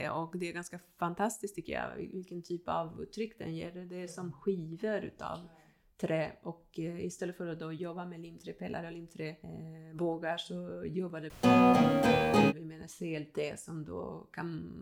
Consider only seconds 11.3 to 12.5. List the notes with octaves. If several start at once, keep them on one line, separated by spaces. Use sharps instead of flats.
B2 F#3 B3
D#3 A#3 C#4
D#2 D#3 A#3 F4 B4
D#3 G#3 C#4 G#4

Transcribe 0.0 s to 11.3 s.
och det är ganska fantastiskt tycker jag vilken typ av uttryck den ger. Det är som skivor utav trä och eh, istället för att då jobba med limträpelare och limträbågar så jobbade